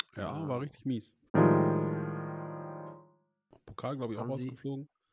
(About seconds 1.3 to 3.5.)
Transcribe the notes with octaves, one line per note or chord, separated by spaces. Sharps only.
A2 D#3 F3 G3 G#3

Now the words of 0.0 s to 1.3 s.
Ja, äh, war richtig mies.